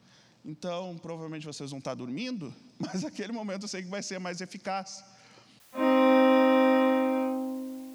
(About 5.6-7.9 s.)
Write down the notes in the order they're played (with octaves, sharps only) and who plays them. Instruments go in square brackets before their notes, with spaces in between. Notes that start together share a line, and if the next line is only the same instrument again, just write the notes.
[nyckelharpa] C4 D#4